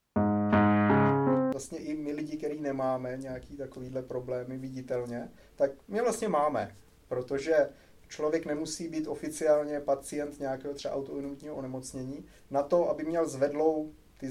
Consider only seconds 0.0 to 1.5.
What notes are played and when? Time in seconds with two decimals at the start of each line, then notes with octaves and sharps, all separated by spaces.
0.16 G#2
0.53 G#2
0.90 C#3
1.27 C4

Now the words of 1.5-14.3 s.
vlastně i my lidi, kteří nemáme nějaký takovýhle problémy viditelně, tak my vlastně máme, protože člověk nemusí být oficiálně pacient nějakého třeba autoimunitního onemocnění na to, aby měl zvedlou ty